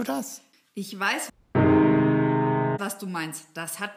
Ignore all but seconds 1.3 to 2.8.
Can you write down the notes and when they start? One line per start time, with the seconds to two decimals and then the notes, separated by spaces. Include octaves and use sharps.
1.55 C3 D#3 G#3 D#4